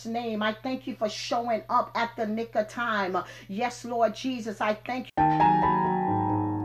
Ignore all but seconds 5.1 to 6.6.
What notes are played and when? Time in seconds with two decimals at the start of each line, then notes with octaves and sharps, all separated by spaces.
5.17 D#3 G5 A5
5.40 F#3 G#5 A#5
5.62 F#3 A5 B5
5.85 F#3
6.08 G#2
6.30 G#2